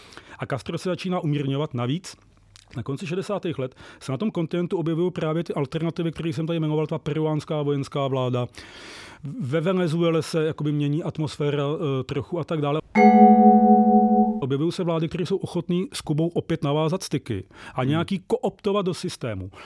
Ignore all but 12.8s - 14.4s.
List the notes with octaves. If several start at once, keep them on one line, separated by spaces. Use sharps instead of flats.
G#3 A3 G#4 B4 F#5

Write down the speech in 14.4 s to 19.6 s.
Objevují se vlády, které jsou ochotní s Kubou opět navázat styky a nějaký kooptovat do systému.